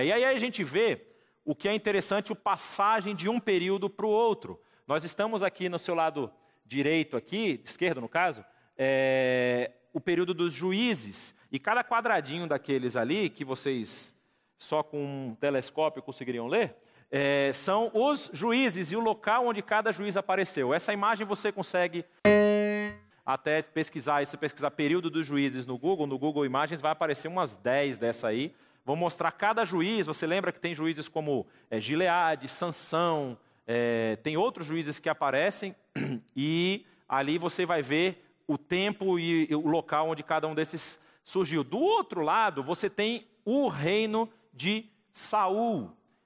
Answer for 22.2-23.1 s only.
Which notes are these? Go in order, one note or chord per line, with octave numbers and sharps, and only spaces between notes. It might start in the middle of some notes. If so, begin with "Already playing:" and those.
G#3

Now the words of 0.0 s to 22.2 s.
E aí a gente vê o que é interessante, o passagem de um período para o outro. Nós estamos aqui no seu lado direito, aqui, esquerdo no caso, é, o período dos juízes. E cada quadradinho daqueles ali, que vocês só com um telescópio conseguiriam ler, é, são os juízes e o local onde cada juiz apareceu. Essa imagem você consegue